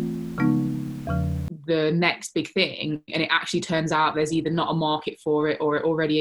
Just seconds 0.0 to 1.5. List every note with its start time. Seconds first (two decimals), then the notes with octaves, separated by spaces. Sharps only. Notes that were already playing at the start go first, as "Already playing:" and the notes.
Already playing: E3 A3 C4 F4
0.38 C#3 F3 G#3 B3 D#4
1.07 E2 C#3 F3